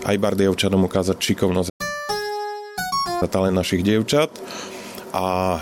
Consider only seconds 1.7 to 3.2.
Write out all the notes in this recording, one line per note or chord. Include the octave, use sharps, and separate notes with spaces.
D5
G#4
F#5
C#6
F4